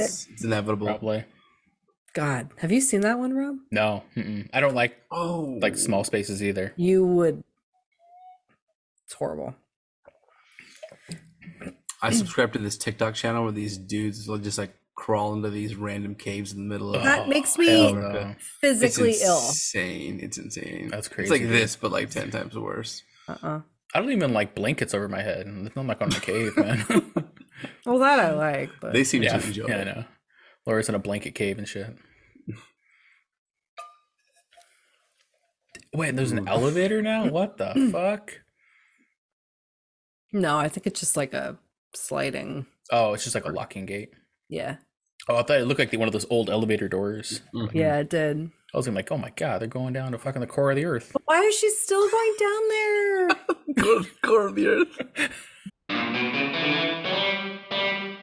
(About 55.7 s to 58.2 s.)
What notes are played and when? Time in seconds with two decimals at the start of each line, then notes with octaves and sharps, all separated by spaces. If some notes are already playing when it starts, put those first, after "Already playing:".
55.90 G2
55.95 A#2
56.14 B2
56.34 C#3
56.54 E3
56.62 D3
56.69 E3
57.05 F#3
57.13 G3
57.72 G3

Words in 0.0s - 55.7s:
it's, it's inevitable. Probably God, have you seen that one, Rob? no. Mm-mm. I don't like Oh, like small spaces either. You would. It's horrible. I subscribe to this TikTok channel where these dudes will just like crawl into these random caves in the middle of. That makes me no. physically it's ill. insane. It's insane. That's crazy. It's like this, but like ten times worse. Uh-uh. I don't even like blankets over my head. I'm not on a cave, man. Well, that I like, but They seem yeah, to enjoy yeah, I know. Laura's in a blanket cave and shit. Wait, there's an elevator now? What the fuck? no, I think it's just like a sliding. Oh, it's just like a locking gate. Yeah, Oh, I thought it looked like the, one of those old elevator doors. Mhm. yeah, it did. I was like, oh my god, they're going down to fucking the core of the earth. But why is she still going down there? Go to the core of the earth.